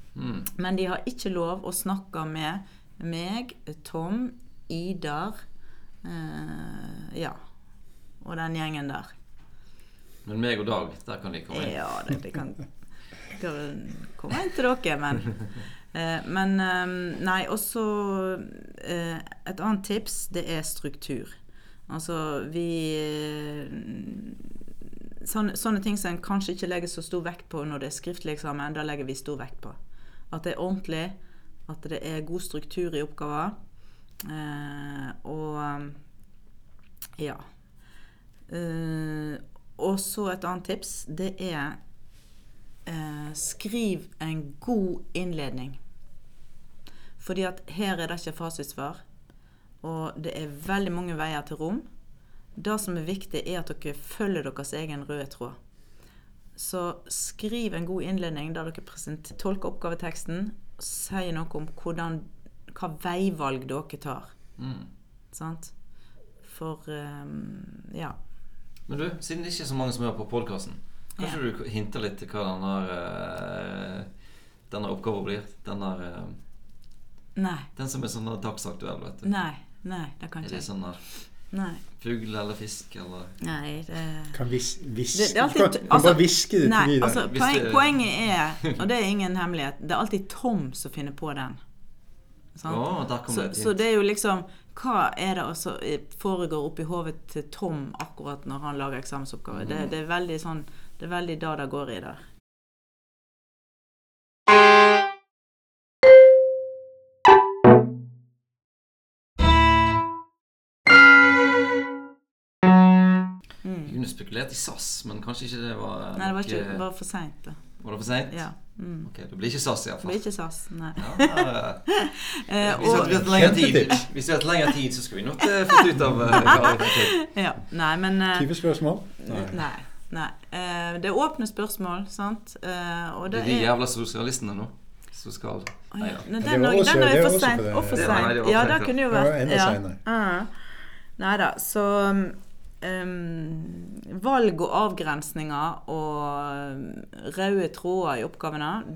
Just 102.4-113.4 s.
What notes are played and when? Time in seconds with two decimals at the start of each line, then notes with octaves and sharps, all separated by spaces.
104.48 G#3 G4 C6
106.03 C5
107.25 G4 A5 B5
107.64 B2 A3
109.39 D2 A2 E4 E6
110.87 C#4 B4 F6 C7
112.63 F#3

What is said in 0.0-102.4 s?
Mm. Men de har ikke lov å snakke med meg, Tom, Idar eh, Ja. Og den gjengen der. Men meg og Dag, der kan de komme inn. Ja, det, de kan, inn til dere, men eh, Men eh, Nei, også eh, Et annet tips, det er struktur. Altså, vi eh, sånne, sånne ting som en kanskje ikke legger så stor vekt på når det er skriftlig eksamen, da legger vi stor vekt på. At det er ordentlig, at det er god struktur i oppgaver. Eh, og ja. Eh, og så et annet tips, det er eh, skriv en god innledning. Fordi at her er det ikke fasitsvar. Og det er veldig mange veier til rom. Det som er viktig, er at dere følger deres egen røde tråd. Så skriv en god innledning der dere tolker oppgaveteksten og sier noe om hvordan, hva veivalg dere tar. Mm. Sant? For um, ja. Men du, siden det ikke er så mange som hører på podkasten, kanskje du hinter litt til hva denne, uh, denne oppgaven blir? Denne, uh, Nei. den som er sånn dagsaktuell, vet du. Nei. Nei, det kan ikke det jeg. sånn der Nei. fugl eller fisk eller Nei, det Kan vis, vis, Det- det alltid- du kan, kan altså- bare hviske det Nei, til de der. altså, poen, det- poenget er, og det er ingen hemmelighet, det er alltid Tom som finner på den. Sant? Å, der kom så, det så det er jo liksom Hva er det som foregår oppi hodet til Tom akkurat når han lager eksamensoppgave? Det, det er veldig sånn Det er veldig da det går i der.